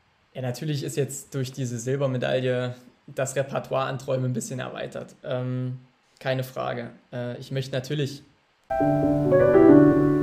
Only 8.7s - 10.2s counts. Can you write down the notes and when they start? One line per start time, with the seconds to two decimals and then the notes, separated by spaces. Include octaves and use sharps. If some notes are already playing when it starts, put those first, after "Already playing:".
Already playing: E5 G5
8.80 D3
9.02 D3
9.25 B2
9.32 C#5
9.39 B4 D5
9.47 B2
9.53 E4 G4
9.68 D3 D4 F#4
9.91 D3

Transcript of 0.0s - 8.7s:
Ja, natürlich ist jetzt durch diese Silbermedaille das Repertoire an Träumen ein bisschen erweitert. Ähm, keine Frage. Äh, ich möchte natürlich